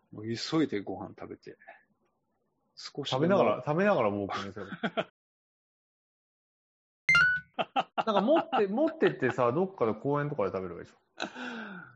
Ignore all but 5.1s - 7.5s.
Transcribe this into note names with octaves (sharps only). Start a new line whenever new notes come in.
C7
F6
F#6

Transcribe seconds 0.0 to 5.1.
もう急いでご飯食べて、少し食べながら、食べながらウォーキングする。